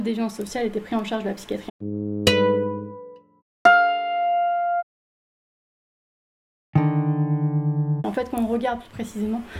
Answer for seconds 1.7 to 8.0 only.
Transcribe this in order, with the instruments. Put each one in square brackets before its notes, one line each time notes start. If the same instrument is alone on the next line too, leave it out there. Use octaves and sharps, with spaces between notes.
[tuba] G#2
[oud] B4
[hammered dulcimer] F5
[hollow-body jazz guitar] D3 D#3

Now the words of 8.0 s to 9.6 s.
En fait, quand on regarde plus précisément